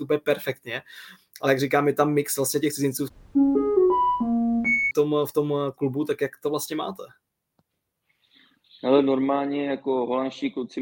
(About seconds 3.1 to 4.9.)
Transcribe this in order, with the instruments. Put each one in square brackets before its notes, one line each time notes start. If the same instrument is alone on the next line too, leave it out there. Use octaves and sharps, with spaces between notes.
[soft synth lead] C#4
G#4
F#4
B5
A#3
C#7